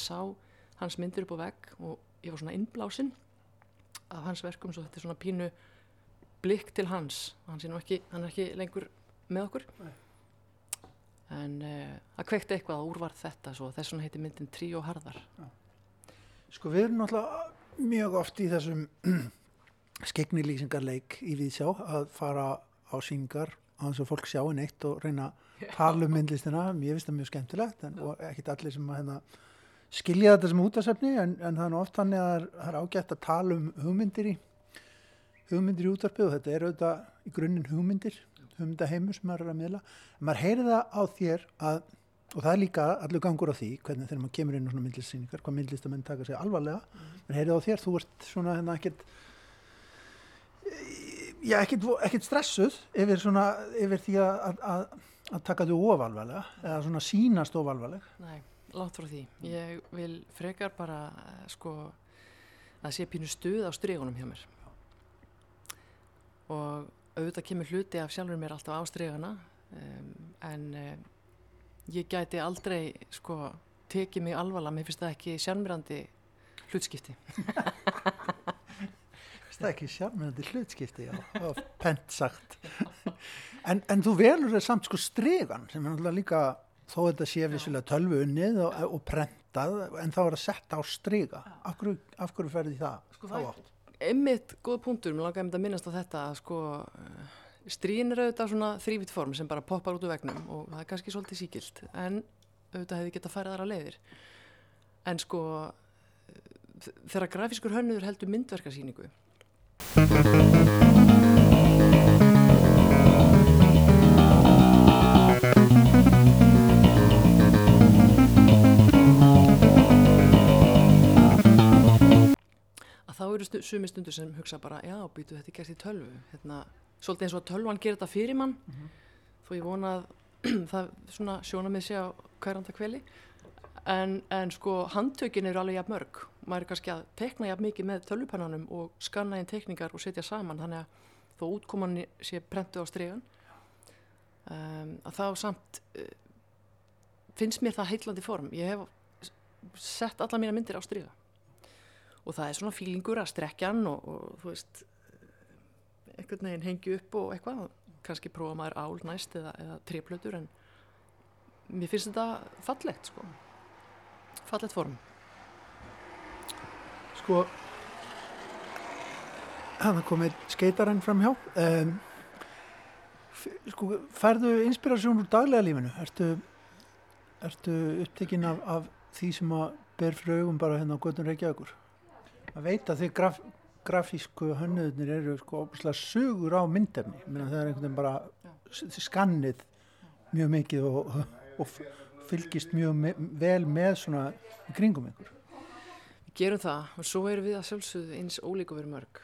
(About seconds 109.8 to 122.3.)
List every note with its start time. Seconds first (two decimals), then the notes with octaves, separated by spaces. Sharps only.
109.96 G#1 D#3
110.11 G#2 D3
110.25 G#2
110.33 D#3
110.39 G#1
110.53 G#2 E3
110.66 G#2
110.81 G#1 A#3
110.95 G#2 B3
111.08 G#2 A#3
111.22 G#2
111.36 G#1
111.51 G#1
111.64 G#1
111.79 G#2
111.92 G#1
112.07 G#2
112.20 C#3 G#3
112.35 C#3
112.49 F1
112.63 D#2
112.77 F1
112.90 C#3
113.05 F1
113.19 D#2
113.33 C#3 G3
113.46 D#2
113.60 D#2 F#3
113.74 D#2
113.88 C#3 G3
114.02 D#2
114.17 D#2
114.30 F1
114.44 B1
114.58 B1
114.73 B1
114.87 B1
115.01 B1
115.14 B1
115.28 B2
115.43 B2
115.56 B2 G#3
115.70 B2
115.76 A#3
115.85 B1
115.94 B3
115.98 B1
116.06 C4
116.12 B2 B3
116.26 B1
116.41 B1 A#3
116.55 B2
116.68 A#1
116.83 A#1
116.96 G#2
117.10 A#1
117.24 A#1
117.39 G#2
117.53 G#2
117.67 A#1
117.80 G#2 A#3
117.94 A#1 A#3
118.08 A#1
118.18 C4
118.23 A#1
118.36 G#2 C4
118.51 G#2
118.64 G#2 C4
118.78 G#2
118.88 D4
118.92 G1 C#4
119.06 C#3
119.21 C#3
119.34 F#2
119.48 G1 G#3
119.62 G1 A3
119.76 G1 C4
119.90 G1 B3
120.05 G1
120.18 C#3
120.32 G1
120.47 G1
120.61 G1
120.75 G1
120.89 G1
121.03 G1
121.16 A#1 A#3
121.30 A2
121.38 G#3
121.45 A2 G3
121.58 A2
121.72 A#1 C4
121.87 A2
122.01 A#1 C#4
122.14 A2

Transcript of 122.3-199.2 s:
að þá eru stu, sumi stundur sem hugsa bara já, býtu þetta ekki eftir tölvu. Hérna, svolítið eins og að tölvan gerir þetta fyrir mann mm -hmm. þó ég vona að það svona sjóna með sig á hverjanda kveli en, en sko handtökin eru alveg jafn mörg maður er kannski að tekna jafn mikið með tölvupannanum og skanna inn tekningar og setja saman þannig að þó útkoman sé prentu á stregan um, að þá samt uh, finnst mér það heitlandi form. Ég hef sett alla mína myndir á strega og það er svona fílingur að strekja hann og, og þú veist einhvern veginn hengju upp og eitthvað. Kannski prófa maður ál næst eða, eða treplötur en mér finnst þetta fallegt sko. Fallet form Sko það komið skeitarinn fram hjá um, sko færðu inspirasjón úr daglega lífinu? Ertu, ertu upptekinn af, af því sem að ber fyrir augum bara hérna á göttun Reykjavíkur? Að veit að því graf, grafísku hönnuðnir eru sko óbúslega sugur á myndefni. Menna, það er einhvern veginn bara skannið mjög mikið og, og fylgist mjög me vel með svona kringum Við gerum það og svo erum við að sjálfsögðu eins ólíku verið mörg.